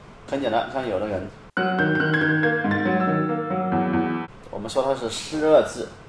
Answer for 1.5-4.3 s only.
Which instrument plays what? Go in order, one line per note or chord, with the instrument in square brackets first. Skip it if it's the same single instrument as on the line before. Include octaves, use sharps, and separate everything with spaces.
[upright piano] F#3 F#6
D#3 G6
G6
D#3 F#6
G#6
D#3 G6
A#3 G#6
G#2
A6
F#3
E6
D#3
A#3
F#3
E2
E2